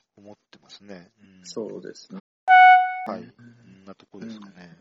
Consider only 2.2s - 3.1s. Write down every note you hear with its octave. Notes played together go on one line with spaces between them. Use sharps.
F#5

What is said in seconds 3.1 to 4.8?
はい。なとこですかね。